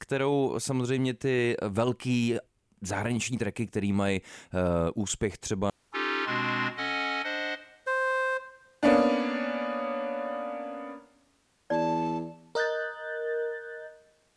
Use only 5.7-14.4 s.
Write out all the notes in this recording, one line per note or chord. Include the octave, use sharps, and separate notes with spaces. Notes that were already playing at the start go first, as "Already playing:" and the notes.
C#4 D#4 F4 G4 A4
B2 G#3 C4 D4 F#4 C6
C#4 A4 D#5 F#5 G#5
D4 C5 D#5 F#5
C5
A#3 B3 C#4 D4
E2 D5 A5
A#4 D#5 F#6 G6 A6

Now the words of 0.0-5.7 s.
kterou samozřejmě ty velký zahraniční tracky, který mají uh, úspěch třeba